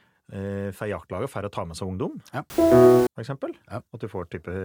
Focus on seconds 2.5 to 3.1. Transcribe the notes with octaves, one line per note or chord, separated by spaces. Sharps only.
E4
B2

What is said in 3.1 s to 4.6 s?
for eksempel. Ja. At du får type,